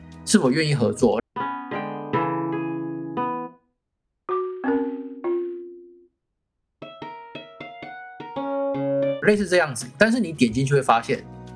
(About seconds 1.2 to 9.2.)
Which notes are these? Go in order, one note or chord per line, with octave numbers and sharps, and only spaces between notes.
B3 C#4
D3 G#3 G5
C#3 E3 A4
G#4
B3
F#4 D6
C4 C#4 A#4
F4
E5
A#4
E5
F5
F#5
A#4
C#4
C#3
D5